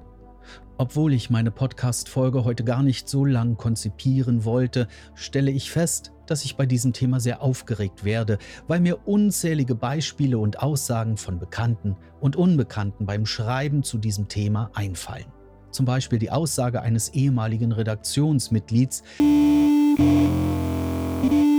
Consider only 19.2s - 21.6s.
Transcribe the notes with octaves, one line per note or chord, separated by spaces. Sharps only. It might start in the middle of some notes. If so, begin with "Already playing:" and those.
Already playing: D2 C3 D4
F2 C3 D4
C4
D4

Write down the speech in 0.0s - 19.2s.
Obwohl ich meine Podcast-Folge heute gar nicht so lang konzipieren wollte, stelle ich fest, dass ich bei diesem Thema sehr aufgeregt werde, weil mir unzählige Beispiele und Aussagen von Bekannten und Unbekannten beim Schreiben zu diesem Thema einfallen. Zum Beispiel die Aussage eines ehemaligen Redaktionsmitglieds,